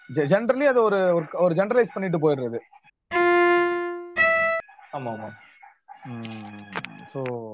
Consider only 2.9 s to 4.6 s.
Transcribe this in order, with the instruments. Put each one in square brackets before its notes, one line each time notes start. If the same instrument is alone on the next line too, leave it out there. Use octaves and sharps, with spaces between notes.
[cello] F4
E5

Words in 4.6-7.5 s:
ஆமா ஆமா. சோ